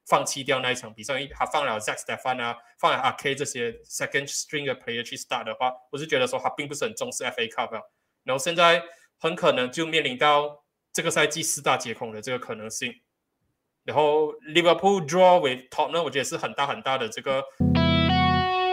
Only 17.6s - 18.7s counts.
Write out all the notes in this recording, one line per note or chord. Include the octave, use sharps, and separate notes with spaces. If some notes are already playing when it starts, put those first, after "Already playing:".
Already playing: F2 C#3 F3 G#3 B3
E4
F#4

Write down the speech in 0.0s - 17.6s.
放弃掉那一场比赛，因为他放了 Zack Stefan 啊，放了 R K 这些 second string 的 player 去 start 的话，我是觉得说他并不是很重视 FA Cup 啊。然后现在很可能就面临到这个赛季四大皆空的这个可能性。然后 Liverpool draw with Tottenham，我觉得是很大很大的这个